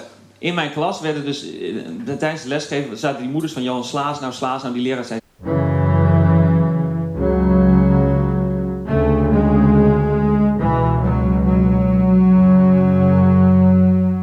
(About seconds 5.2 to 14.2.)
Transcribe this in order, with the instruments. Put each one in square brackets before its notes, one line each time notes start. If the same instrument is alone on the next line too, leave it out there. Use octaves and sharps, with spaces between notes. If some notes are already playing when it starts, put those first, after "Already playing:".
[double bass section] F#2 C#3 E3
C#2 C#3 F#3
D2 C#3 A3
G#3
C#2 B2 E3
F#3
F#3
C#3
F#2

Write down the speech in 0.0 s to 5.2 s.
in mijn klas werden dus, tijdens de lesgeven zaten die moeders van Johan Slaas, nou Slaas, nou die leraar zei